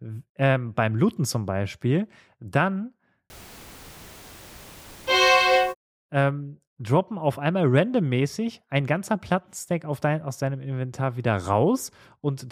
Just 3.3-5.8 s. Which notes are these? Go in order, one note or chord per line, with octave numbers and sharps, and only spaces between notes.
F#4 C5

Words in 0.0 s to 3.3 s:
ähm, beim Looten zum Beispiel, dann